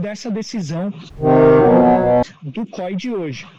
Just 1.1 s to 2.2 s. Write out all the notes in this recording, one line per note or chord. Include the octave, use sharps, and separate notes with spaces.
C3 D#3
B2 F#3
F3
F#3
B2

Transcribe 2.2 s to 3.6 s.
do COI de hoje.